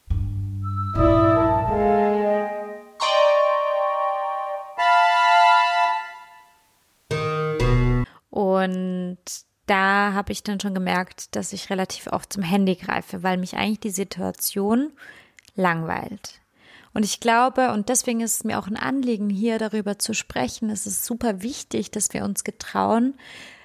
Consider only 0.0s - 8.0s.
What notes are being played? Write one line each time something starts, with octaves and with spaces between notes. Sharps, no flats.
G2
E6
A#1 G2 E4 D5 D#6 E6
A#4 A5
G#3 A#3 A4 F5
D#5 G5
D5 D#5 G5 A#5 C6 C#6
F5 A5 B5
D#3
D1 B2